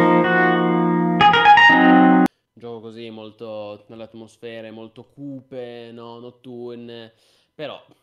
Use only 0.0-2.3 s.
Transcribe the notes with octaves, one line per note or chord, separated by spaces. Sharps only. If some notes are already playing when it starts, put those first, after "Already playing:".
Already playing: F3 A#3 D#4
F#4
G#4
A#4
G#5
A#5
F#3 C4 D#4